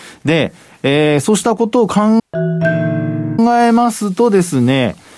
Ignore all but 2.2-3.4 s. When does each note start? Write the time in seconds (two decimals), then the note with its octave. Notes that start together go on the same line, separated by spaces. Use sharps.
2.34 E3 F#4
2.61 A#2 D3 D#3 E5 G6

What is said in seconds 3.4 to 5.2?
えますとですね